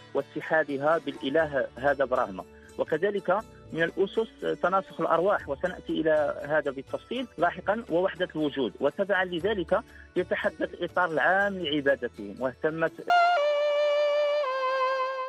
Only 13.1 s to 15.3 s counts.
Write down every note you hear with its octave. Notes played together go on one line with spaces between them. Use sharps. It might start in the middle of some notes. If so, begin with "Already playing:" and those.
Already playing: F5
D5
C5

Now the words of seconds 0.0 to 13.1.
واتحادها بالإله هذا براهما، وكذلك من الأسس تناسخ الأرواح وسنأتي إلى هذا بالتفصيل لاحقا ووحدة الوجود، وتبعا لذلك يتحدث الاطار العام لعبادتهم، واهتمت